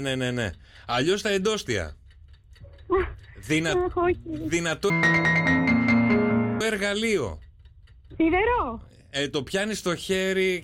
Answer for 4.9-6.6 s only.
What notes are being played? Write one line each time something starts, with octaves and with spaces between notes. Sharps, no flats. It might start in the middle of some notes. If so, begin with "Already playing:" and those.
Already playing: E3 C7
E3 A#6
C7
E3 A#6
C7
F2 A#6
A#2 C7
A#2 C7
G#3 C7
A#2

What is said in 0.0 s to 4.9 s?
ναι, ναι. ναι. Αλλιώς τα εντόστια. Δυνα... Αχ, όχι. Δυνατό